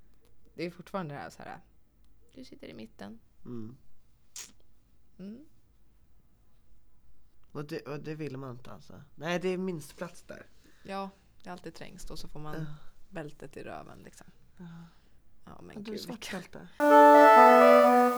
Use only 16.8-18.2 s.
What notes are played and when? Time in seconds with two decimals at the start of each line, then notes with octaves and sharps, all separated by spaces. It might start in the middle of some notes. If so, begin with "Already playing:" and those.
Already playing: D4
16.90 A4
17.14 E5
17.37 B3
17.60 D5
17.83 B3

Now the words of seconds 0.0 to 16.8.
det är fortfarande det här så här. Du sitter i mitten. Mm. Mm. Och det, och det vill man inte alltså? Nej, det är minst plats där. Ja, det är alltid trängst och så får man Ja. bältet i röven liksom. Ja. Ja men är gud svartbälte.